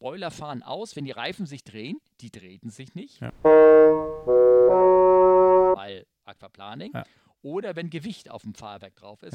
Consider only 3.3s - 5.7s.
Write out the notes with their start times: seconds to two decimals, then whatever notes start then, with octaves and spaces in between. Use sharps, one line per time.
3.45 D#3
4.27 B2
4.68 F#3